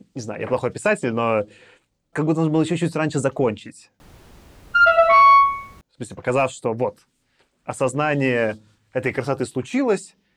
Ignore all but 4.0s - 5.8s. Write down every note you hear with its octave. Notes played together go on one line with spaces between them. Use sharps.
F6
E5
E5
C#6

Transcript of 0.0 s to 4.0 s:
Не знаю, я плохой писатель, но как будто нужно было чуть-чуть раньше закончить.